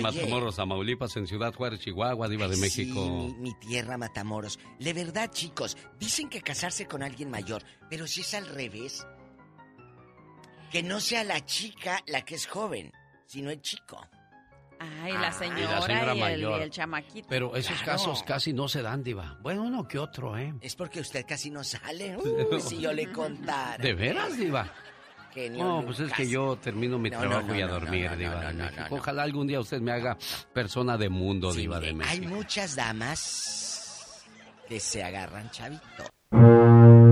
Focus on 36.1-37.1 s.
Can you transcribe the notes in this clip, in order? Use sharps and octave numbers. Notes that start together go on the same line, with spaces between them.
A#2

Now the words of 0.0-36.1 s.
Matamoros, Tamaulipas, en Ciudad Juárez, Chihuahua, Diva de México. Sí, mi, mi tierra Matamoros. De verdad, chicos, dicen que casarse con alguien mayor, pero si es al revés, que no sea la chica la que es joven, sino el chico. Ay, la Ah, señora, y la señora y, el, mayor. y el chamaquito. Pero esos Claro. casos casi no se dan, Diva. Bueno, uno que otro, ¿eh? Es porque usted casi no sale. Uy, si yo le contara. ¿De veras, Diva? No, pues es que yo termino mi No, trabajo no, y a no, dormir, no, no, Diva no, de no, México. no, no. Ojalá algún día usted me haga persona de mundo, Sí, Diva de mire, hay México. muchas damas que se agarran chavitos.